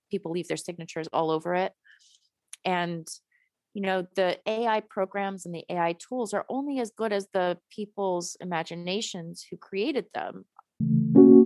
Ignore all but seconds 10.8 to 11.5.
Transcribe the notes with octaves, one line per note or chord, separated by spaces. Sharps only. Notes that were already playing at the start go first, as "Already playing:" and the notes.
Already playing: C#3 E3 A3
A#3 C#4 F#4